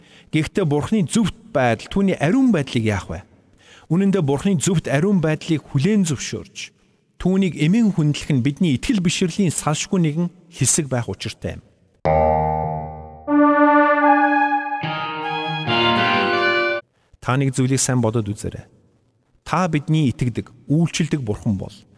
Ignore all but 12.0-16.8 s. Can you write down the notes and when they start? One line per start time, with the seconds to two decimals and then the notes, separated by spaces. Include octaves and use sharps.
12.05 D#2
13.27 D4
14.01 G#5
14.83 D#3
15.23 G#5
15.67 A#2 D#4 F4 F5
15.96 G3 B3 G4 F#6
16.33 D5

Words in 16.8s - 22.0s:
Та нэг зүйлийг сайн бодоод үзээрэй. Та бидний итгэдэг, үйлчилдэг Бурхан бол